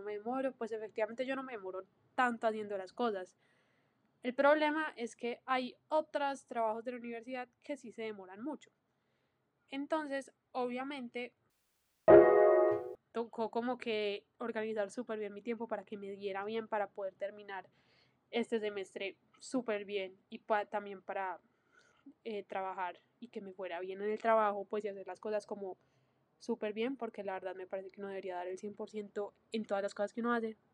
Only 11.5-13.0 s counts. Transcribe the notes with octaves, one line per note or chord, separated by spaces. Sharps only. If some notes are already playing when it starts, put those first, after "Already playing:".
F4 F#4 G#4 B4 C#5 D#5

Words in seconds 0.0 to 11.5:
me demoro, pues efectivamente yo no me demoro tanto haciendo las cosas. El problema es que hay otros trabajos de la universidad que sí se demoran mucho. Entonces, obviamente,